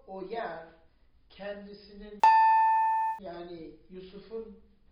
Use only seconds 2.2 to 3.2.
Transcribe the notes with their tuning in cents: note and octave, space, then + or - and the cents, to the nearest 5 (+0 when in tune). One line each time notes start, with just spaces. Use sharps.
A5 +15